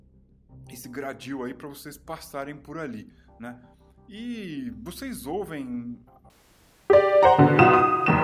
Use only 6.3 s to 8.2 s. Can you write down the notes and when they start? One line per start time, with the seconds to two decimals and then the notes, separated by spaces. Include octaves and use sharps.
6.90 G4 D5
7.23 C5 F#5 A#5
7.38 B2 D3
7.59 B1 B2 F4 F#5 D#6 E7
7.73 D#6
8.06 F1 D#2 E7